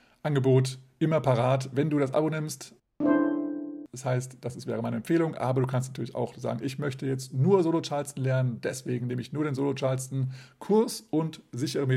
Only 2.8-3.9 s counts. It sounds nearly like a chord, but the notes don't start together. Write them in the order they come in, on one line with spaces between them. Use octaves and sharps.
D4 E4 C5 C#4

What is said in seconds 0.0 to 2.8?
Angebot immer parat, wenn du das Abo nimmst.